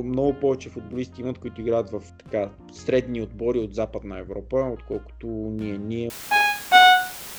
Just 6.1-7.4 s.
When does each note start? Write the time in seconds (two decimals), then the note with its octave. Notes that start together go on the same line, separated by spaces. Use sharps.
6.32 G#5
6.72 F#5